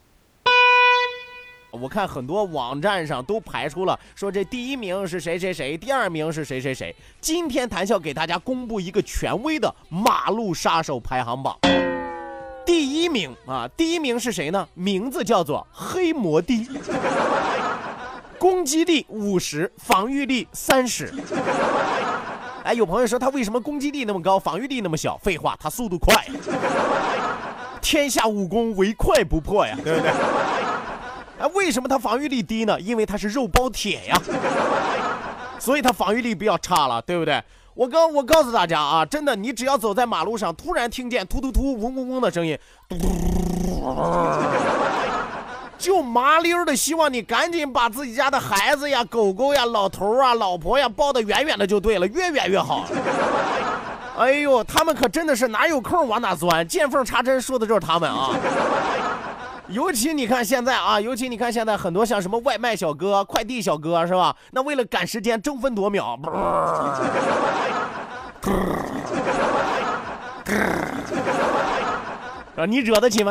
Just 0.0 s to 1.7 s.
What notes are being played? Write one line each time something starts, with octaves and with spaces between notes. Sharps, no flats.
B4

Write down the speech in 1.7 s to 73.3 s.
我看很多网站上都排出了，说这第一名是谁谁谁，第二名是谁谁谁。今天谈笑给大家公布一个权威的马路杀手排行榜。第一名啊，第一名是谁呢？名字叫做黑摩的，攻击力五十，防御力三十。哎，有朋友说他为什么攻击力那么高，防御力那么小？废话，他速度快。天下武功唯快不破呀，对不对？哎，为什么他防御力低呢？因为他是肉包铁呀，所以他防御力比较差了，对不对？我告我告诉大家啊，真的，你只要走在马路上，突然听见突突突、嗡嗡嗡的声音，就麻溜的希望你赶紧把自己家的孩子呀、狗狗呀、老头啊、老婆呀抱得远远的就对了，越远越好。哎呦，他们可真的是哪有空往哪钻，见缝插针，说的就是他们啊。尤其你看现在啊，尤其你看现在很多像什么外卖小哥、快递小哥是吧？那为了赶时间，争分夺秒，啊，你惹得起吗？